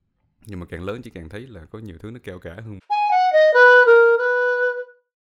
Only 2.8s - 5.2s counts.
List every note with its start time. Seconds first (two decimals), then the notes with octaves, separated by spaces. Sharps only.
2.90 G#5
3.11 F#5
3.33 D#5
3.54 B4
3.86 A#4
4.18 B4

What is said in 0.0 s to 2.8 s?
nhưng mà càng lớn chỉ càng thấy là có nhiều thứ nó keo cả hơn